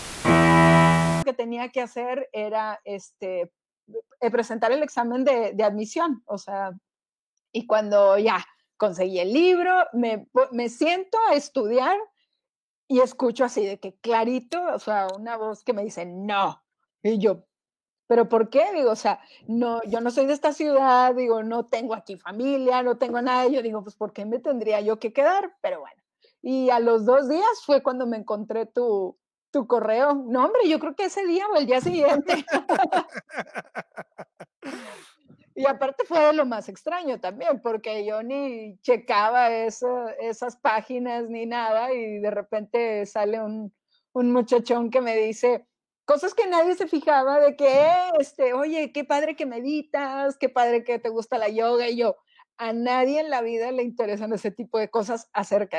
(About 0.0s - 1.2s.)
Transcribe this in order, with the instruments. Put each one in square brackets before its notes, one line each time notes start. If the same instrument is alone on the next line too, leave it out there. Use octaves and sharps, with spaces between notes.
[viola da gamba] E2 E3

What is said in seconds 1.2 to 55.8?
que tenía que hacer era, este, eh, presentar el examen de, admisión, o sea, y cuando ya, conseguí el libro, me, me siento a estudiar y escucho así de que clarito, o sea, una voz que me dice, no. Y yo, ¿pero por qué? Digo, o sea, no, yo no soy de esta ciudad, digo, no tengo aquí familia, no tengo nada. Yo digo, pues, ¿por qué me tendría yo que quedar? Pero bueno. Y a los dos días fue cuando me encontré tu, tu correo. No, hombre, yo creo que ese día o el día siguiente. Y aparte fue lo más extraño también, porque yo ni checaba esas páginas ni nada y de repente sale un, muchachón que me dice cosas que nadie se fijaba de que, este, oye, qué padre que meditas, qué padre que te gusta la yoga y yo, a nadie en la vida le interesan ese tipo de cosas acerca